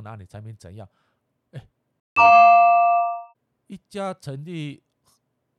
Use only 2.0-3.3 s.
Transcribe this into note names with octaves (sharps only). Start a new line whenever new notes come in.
F5 A#5 D6 E7